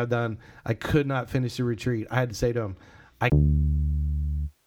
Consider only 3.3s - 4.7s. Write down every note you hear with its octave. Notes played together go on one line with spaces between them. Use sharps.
D2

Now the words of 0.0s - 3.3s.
I've done, I could not finish the retreat. I had to say to him, "I